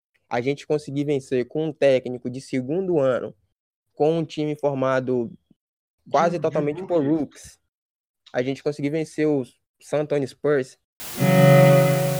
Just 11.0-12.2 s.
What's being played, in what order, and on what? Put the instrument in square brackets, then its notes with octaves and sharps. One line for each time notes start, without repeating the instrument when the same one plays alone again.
[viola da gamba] C#3 E3 F#3